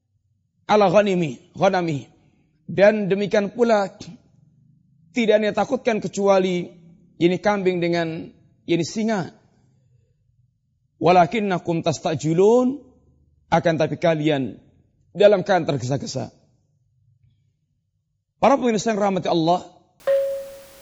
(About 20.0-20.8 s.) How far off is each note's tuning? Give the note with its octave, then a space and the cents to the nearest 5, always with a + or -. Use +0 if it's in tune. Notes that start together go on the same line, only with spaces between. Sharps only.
C#5 -20